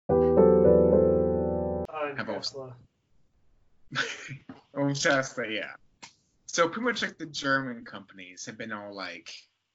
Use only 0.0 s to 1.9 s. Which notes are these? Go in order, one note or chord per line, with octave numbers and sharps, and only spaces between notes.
E2 G4 B4
F#3 A4 C5
E2 B4 D5
F#3 A4 C5